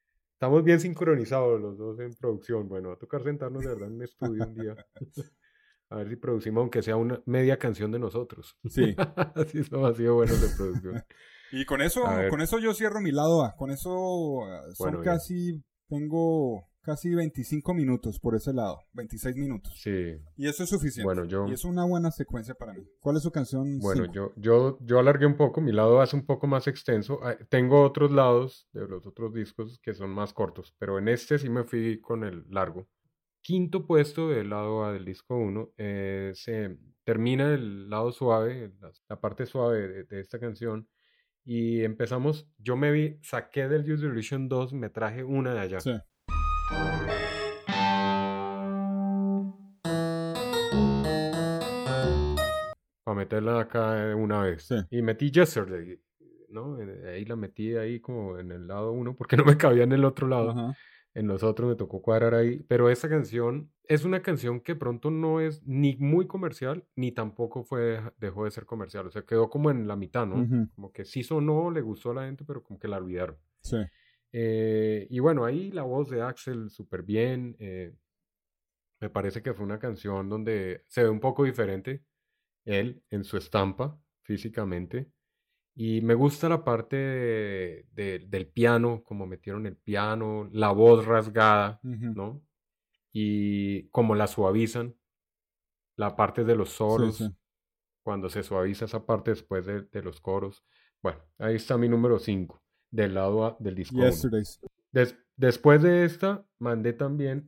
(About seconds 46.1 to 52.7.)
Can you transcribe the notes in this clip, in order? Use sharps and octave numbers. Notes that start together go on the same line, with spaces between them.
D1 D#6
E2 G2 D#3 G5
G#4 D#5 E5 C#6 A6 E7
G3 A5
E3
B3
A#4
C#2
D#3
E3
B3
C3
D2
D#5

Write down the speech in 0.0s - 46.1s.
Estamos bien sincronizados los dos en producción. Bueno, va a tocar sentarnos de verdad en un estudio un día. A ver si producimos, aunque sea una media canción de nosotros. Sí. Así eso ha sido bueno de producción. Y con eso, con eso yo cierro mi lado A. Con eso uh, son casi, tengo casi 25 minutos por ese lado, 26 minutos. Sí. Y eso es suficiente. Bueno, yo... Y es una buena secuencia para mí. ¿Cuál es su canción? Bueno, yo, yo, yo alargué un poco, mi lado es un poco más extenso. Ah, tengo otros lados de los otros discos que son más cortos, pero en este sí me fui con el largo. Quinto puesto del lado A del disco 1, eh, se termina el lado suave, la, parte suave de esta canción y empezamos, yo me vi, saqué del Use Illusion 2, me traje una de allá.